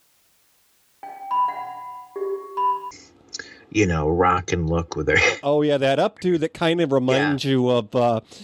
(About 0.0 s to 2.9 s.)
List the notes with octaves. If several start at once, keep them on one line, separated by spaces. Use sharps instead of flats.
G5
B5
F#5
G4
B5